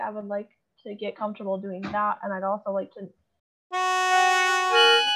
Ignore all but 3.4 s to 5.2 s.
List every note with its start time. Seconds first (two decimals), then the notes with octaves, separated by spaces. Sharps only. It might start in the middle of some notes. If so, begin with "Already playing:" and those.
3.73 F#4
4.11 G4 F#5
4.71 A#4 G#5 F#6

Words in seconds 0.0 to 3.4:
I would like to get comfortable doing that, and I'd also like to,